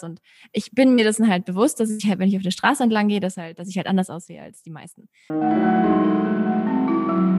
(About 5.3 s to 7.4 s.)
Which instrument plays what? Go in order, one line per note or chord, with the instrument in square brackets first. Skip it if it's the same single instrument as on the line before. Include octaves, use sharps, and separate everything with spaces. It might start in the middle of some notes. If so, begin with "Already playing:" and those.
Already playing: [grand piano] D#3 D#4
[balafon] A3
[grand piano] E4
F#3 F#4
[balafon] A3
[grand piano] G#3 [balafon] D#4
[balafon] A4
A3
A3
C4
E4
F#3